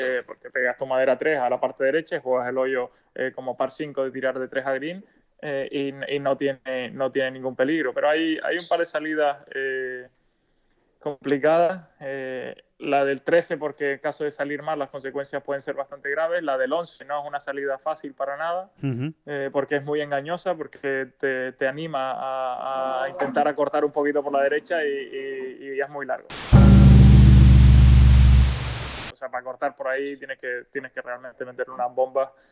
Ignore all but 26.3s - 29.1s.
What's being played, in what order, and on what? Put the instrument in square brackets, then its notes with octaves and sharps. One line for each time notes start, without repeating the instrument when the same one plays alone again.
[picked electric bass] C2 A#2 C#3 G3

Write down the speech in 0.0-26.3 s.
porque pegas tu madera 3 a la parte derecha y juegas el hoyo como par 5 de tirar de 3 a green. Y, y, no tiene no tiene ningún peligro. Pero hay, hay un par de salidas complicada. Eh, la del 13, porque en caso de salir mal, las consecuencias pueden ser bastante graves. La del 11 no es una salida fácil para nada, eh, porque es muy engañosa, porque te, te anima a, intentar acortar un poquito por la derecha y, es muy largo.